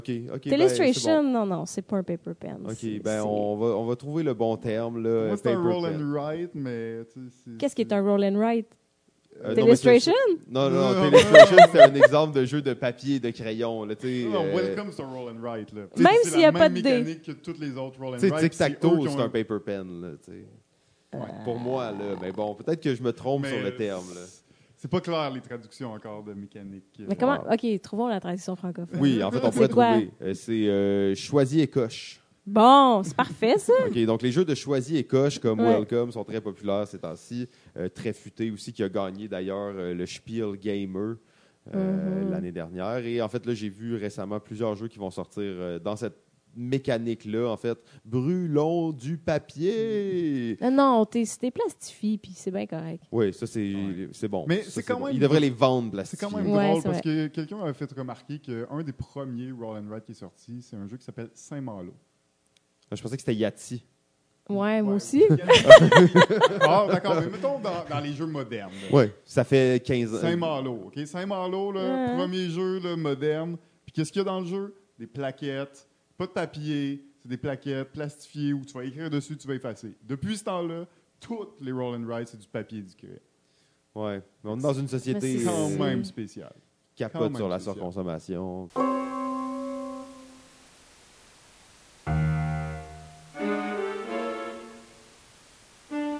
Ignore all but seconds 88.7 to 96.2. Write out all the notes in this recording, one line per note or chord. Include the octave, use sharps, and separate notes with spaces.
C4 C5 C#5
D#2
G#3 D4 D#4 F#5
G4 A4
A#3 E4 F4 A4 C#5
D4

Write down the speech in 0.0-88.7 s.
ok, ok. ben, Telestration, c'est bon. non, non, c'est pas un paper pen. Ok, C'est- ben c'est- on va, on va trouver le bon terme, là. Moi, c'est un roll pen. and write, mais. c'est- Qu'est-ce qui est un roll and write? Euh, c'est- Telestration? Non, non, non. Telestration, c'est un exemple de jeu de papier et de crayon, là. Non, non, euh, Welcome, c'est un roll and write. Là. Même C'est s'il y la a pas même de dés. mécanique que toutes les autres roll and write. tic-tac-toe, eux qui c'est un paper pen, là. Ouais. Pour moi, là. Mais bon, peut-être que je me trompe Mais, sur le euh, terme, là. C'est pas clair, les traductions encore de mécanique. Mais comment? Wow. Ok, trouvons la traduction francophone. Oui, en fait, on C'est pourrait quoi? trouver. Euh, c'est euh, choisis et coche. Bon, c'est parfait, ça. OK, donc les jeux de choisis et coche comme Ouais. Welcome sont très populaires ces temps-ci. Euh, très futé aussi, qui a gagné d'ailleurs euh, le Spiel Gamer euh, Mhm. l'année dernière. Et en fait, là, j'ai vu récemment plusieurs jeux qui vont sortir euh, dans cette mécanique-là. En fait, brûlons du papier. Non, non, t'es plastifié, puis c'est bien correct. Oui, ça, c'est Ouais. c'est bon. Mais Ça, c'est quand bon. même- Ils devraient les vendre, C'est plastifiés. quand même Ouais, drôle c'est parce que quelqu'un a fait remarquer qu'un des premiers roll and write qui est sorti, c'est un jeu qui s'appelle Saint-Malo. Je pensais que c'était Yahtzee. Ouais, moi aussi. ah, d'accord, mais mettons dans, dans les jeux modernes. Oui, ça fait 15 ans. Saint-Malo, OK? Saint-Malo, Ouais. premier jeu là, moderne. Puis qu'est-ce qu'il y a dans le jeu? Des plaquettes, pas de papier, c'est des plaquettes plastifiées où tu vas écrire dessus, tu vas effacer. Depuis ce temps-là, toutes les roll and write, c'est du papier et du craie. Ouais, mais on est dans une société Mais c'est Quand même spécial. Capote sur la surconsommation.